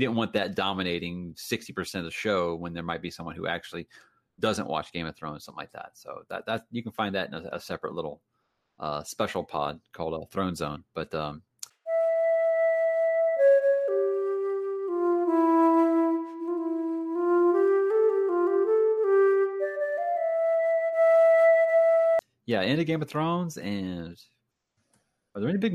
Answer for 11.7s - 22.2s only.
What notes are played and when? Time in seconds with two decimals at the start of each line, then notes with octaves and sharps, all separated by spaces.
11.87 E5
13.38 C#5
13.62 C#5
13.88 G4
14.88 F4
15.26 E4
16.40 E4
16.48 F4
16.58 E4
17.15 F4
17.53 G4
17.90 A4
18.09 G4
18.29 F4
18.47 G4
18.66 A4
18.96 A4
19.04 G4
19.60 D5
19.79 D5
19.98 F5
20.17 E5
20.93 E5
21.68 E5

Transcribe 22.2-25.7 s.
yeah, end of Game of Thrones. And are there any big